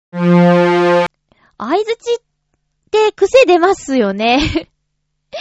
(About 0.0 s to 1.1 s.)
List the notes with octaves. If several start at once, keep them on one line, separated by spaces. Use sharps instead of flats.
F3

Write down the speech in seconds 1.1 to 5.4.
合図値っって癖出ますよね。